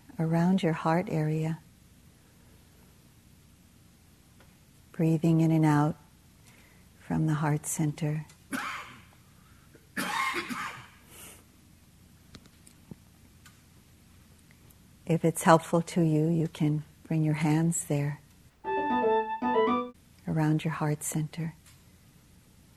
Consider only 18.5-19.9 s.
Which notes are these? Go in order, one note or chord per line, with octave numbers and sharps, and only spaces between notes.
G4 A5
D4
B3
A3
B3 A5
A3 B5
B3 D6